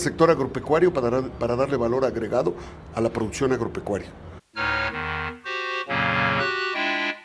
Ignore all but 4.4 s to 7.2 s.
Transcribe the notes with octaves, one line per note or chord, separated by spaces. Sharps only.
D2 A2 D#4 B4 C#5 F6
E2 D#3
F#4 G4 C5
F2 A#2 C#3 F#3 A#3 C#4
F#4 G4 F#6
G#3 D4 E4 F4 E5 G5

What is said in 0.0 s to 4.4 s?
sector agropecuario para, para darle valor agregado a la producción agropecuaria,